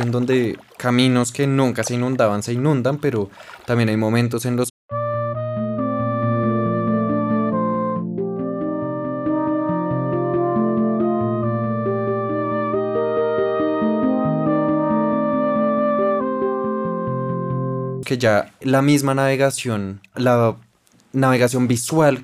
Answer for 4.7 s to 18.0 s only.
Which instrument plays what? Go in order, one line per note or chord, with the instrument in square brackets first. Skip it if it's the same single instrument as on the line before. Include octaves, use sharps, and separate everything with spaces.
[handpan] A#2 [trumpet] D5
[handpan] A#2
[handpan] A#2 [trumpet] D#5
[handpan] A3
[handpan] C4 [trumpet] D5
[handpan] A#2
A#2
A3
F3
A3
D4
A3
[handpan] F3 [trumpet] C5
[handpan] A3
F3
G4
[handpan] C4 [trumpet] D5
[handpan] D#4
C3
C4
D#4
D#4
F3
C3
F4
F4
A3
A3
[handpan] F4 [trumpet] D#5
[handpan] A#2
[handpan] A#2 [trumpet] D5
[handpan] A3
G4
G4
D#4
A3
[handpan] G4 [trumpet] D#5
[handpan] A#4
A#4
G4
D#4
A3
C4
D#3
[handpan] D#4 [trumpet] D5
[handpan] D#4
A3
C4
C4
A3
C4
G4
[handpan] C4 [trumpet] C5
[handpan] G4
A3
F3
C3
F3
C3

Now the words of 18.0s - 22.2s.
que ya la misma navegación, la navegación visual